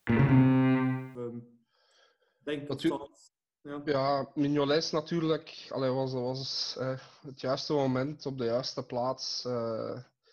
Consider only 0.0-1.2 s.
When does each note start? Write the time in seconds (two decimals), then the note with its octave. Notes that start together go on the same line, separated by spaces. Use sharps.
0.09 A#2
0.19 C#3
0.29 C3